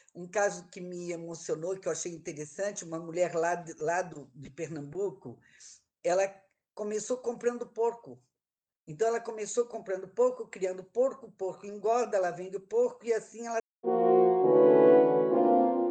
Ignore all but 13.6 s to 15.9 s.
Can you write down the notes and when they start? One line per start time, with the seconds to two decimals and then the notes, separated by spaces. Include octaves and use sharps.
13.85 F3 A#3 F4 F#4
14.43 D3 E3 A3 C#4 F#4 B4
15.32 A#3 C4 D4 F4